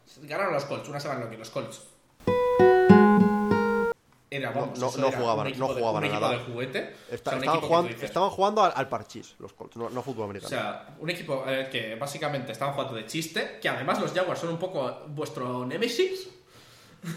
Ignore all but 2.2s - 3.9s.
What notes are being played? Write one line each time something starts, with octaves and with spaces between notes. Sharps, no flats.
B4
F#4
G#3
G#3
A#4